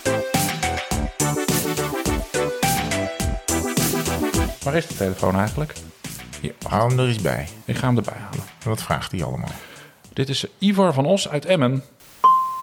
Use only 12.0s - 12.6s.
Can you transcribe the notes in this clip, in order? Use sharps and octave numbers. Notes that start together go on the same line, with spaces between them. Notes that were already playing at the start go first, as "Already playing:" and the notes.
C6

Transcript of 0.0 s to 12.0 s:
Waar is de telefoon eigenlijk? Hier, hou hem er eens bij. ik ga hem erbij halen. Wat vraagt hij allemaal? Dit is Ivar van Os uit Emmen.